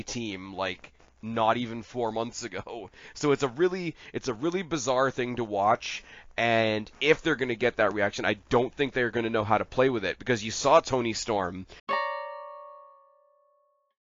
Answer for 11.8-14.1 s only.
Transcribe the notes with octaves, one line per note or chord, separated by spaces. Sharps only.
C#5 D5 A#5